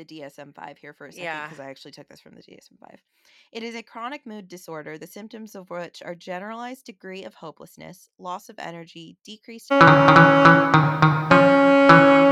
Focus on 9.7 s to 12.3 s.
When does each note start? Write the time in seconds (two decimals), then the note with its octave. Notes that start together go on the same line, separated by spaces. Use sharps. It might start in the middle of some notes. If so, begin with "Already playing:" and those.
Already playing: C#4
9.81 E3
9.87 D#3
10.08 D#3
10.16 E3
10.45 E3
10.74 D#3
11.02 D#3
11.31 F3 C#4
11.89 E3